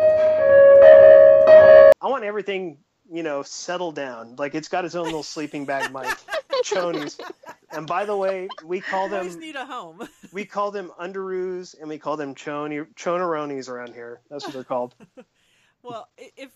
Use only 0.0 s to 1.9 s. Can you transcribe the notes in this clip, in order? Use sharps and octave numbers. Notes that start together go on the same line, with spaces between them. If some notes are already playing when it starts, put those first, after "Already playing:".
Already playing: D#5
C#5
C#5
C#5
D#5
C#5
D#5
C#5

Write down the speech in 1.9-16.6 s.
I want everything. You know, settle down. Like it's got its own little sleeping bag, Mike. Chonies. And by the way, we call You them always need a home. we call them underoos and we call them choni chonaronis around here. That's what they're called. well, if